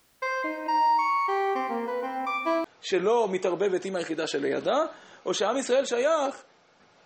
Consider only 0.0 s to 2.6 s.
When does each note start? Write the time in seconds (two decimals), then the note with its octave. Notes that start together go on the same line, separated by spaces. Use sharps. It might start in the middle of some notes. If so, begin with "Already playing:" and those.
0.22 C5
0.44 D#4
0.68 A#5
0.99 C#6
1.28 G4
1.55 C4
1.69 A#3
1.87 B4
2.03 C4
2.27 D6
2.46 E4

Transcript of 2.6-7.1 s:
שלא מתערבבת עם היחידה שלידה, או שעם ישראל שייך,